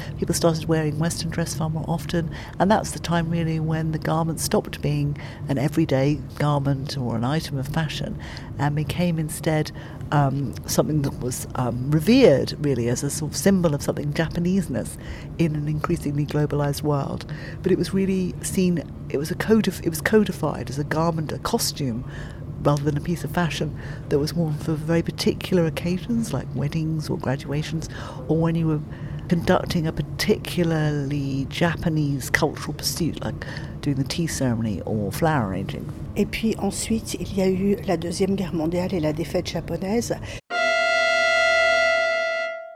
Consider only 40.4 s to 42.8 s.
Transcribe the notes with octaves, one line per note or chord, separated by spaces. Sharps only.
E5 F5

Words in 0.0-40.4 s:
People started wearing Western dress far more often, and that's the time really when the garment stopped being an everyday garment or an item of fashion, and became instead um, something that was um, revered really as a sort of symbol of something In an increasingly globalized world. But it was really seen, it was a codif- it was codified as a garment, a costume, rather than a piece of fashion that was worn for very particular occasions like weddings or graduations or when you were conducting a particularly Japanese cultural pursuit like doing the tea ceremony or flower arranging. Et puis ensuite, il y a eu la Deuxième Guerre mondiale et la défaite japonaise